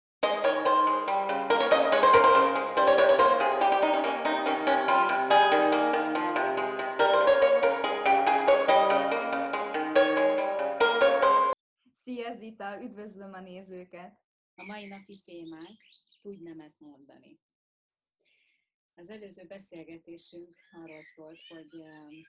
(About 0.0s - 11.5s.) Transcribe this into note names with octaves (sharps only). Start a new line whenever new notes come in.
G#3 D#5
D#3 C#5
D#3 C5
G#3
G3
C#3
A#3 A#4
C#5
C#3 D#5
G#3 C#5
C5
C#3 A#4
C5
C#3
G#3
G3 C5
C#5
C3 C#5
C#5
A#3 C5
C3 G#4
G3 G4
G4
C3 D#4
C#4
A#3 C#4
C3 D#4
D#3 C#4
C3 C#4
G3 F4
C3
G3 G#4
D#3
A#3
D#3
F3
C3
G#3
C3
G3 A#4
C5
C#3
C#5
A#3 C#5
C#3 A#4
G#3 G#4
C#3 G4
C#3 G#4
G#3 C#5
G3 D#5
C#3
A#3
C#3
G#3
D#3
D#3 C#5
G#3
G3
C#3
A#3 A#4
C#3 C#5
G#3 C5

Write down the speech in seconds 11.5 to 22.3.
Szia Zita, üdvözlöm a nézőket! A mai napi témánk tudj nemet mondani. Az előző beszélgetésünk arról szólt, hogy